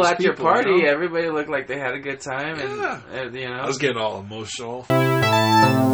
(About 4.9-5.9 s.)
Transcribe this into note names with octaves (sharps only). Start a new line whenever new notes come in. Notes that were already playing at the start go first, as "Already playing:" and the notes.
Already playing: C3 E4
E4
A2 E5
A5
A2
A6
C3 E6